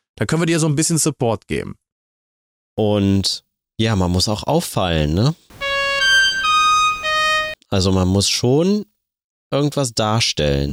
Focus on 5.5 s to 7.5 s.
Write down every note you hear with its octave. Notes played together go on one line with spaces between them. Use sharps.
C#5
G6
D#6
D#5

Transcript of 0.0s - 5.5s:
Da können wir dir so ein bisschen Support geben. Und ja, man muss auch auffallen, ne?